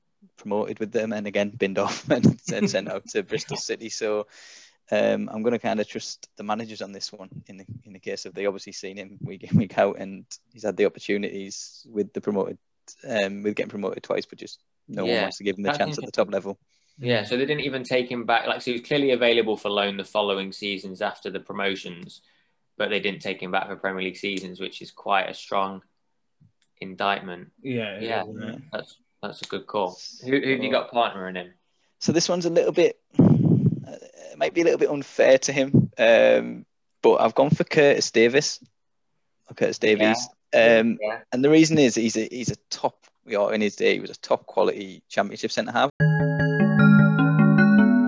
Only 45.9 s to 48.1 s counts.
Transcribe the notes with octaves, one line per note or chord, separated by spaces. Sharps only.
D#3 G#6
D#3
D#3 G#6
G#3
D#3 F6
D#3
C#4
G#3
G#3 F#6
B3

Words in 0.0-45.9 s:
promoted with them, and again binned off and, and sent out to Bristol City. So um, I'm going to kind of trust the managers on this one. In the in the case of they obviously seen him week in week out, and he's had the opportunities with the promoted, um, with getting promoted twice, but just no one Yeah, wants to give him the chance at the top level. Yeah, so they didn't even take him back. Like, so he was clearly available for loan the following seasons after the promotions, but they didn't take him back for Premier League seasons, which is quite a strong indictment. Yeah, it Yeah. is, isn't it? That's that's a good call. Who who have you got partnering him? So this one's a little bit, it might be a little bit unfair to him, um, but I've gone for Curtis Davies. Curtis Davies. Um, Yeah. and the reason is he's a he's a top. You know, in his day, he was a top quality championship centre half.